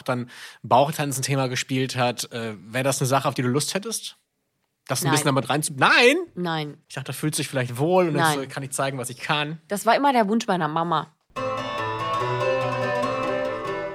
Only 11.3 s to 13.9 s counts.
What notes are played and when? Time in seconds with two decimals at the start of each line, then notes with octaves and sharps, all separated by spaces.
11.36 A2 C4
11.57 E3 A3 D4
11.78 A2
11.99 E3 A3
12.13 E4
12.20 B2 D4
12.40 G3 C4
12.61 B2 B3
12.72 C4
12.82 G3 B3
12.95 B3
13.03 A2 C4
13.23 E3
13.27 G3
13.45 A2
13.65 E3 G3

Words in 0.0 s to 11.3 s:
dann Bauchtanz ein Thema gespielt hat. Äh, Wäre das eine Sache, auf die du Lust hättest? Das ein Nein. bisschen damit rein zu. Nein! Nein, Ich dachte, da fühlt sich vielleicht wohl und Nein. äh, kann ich zeigen, was ich kann. das war immer der Wunsch meiner Mama.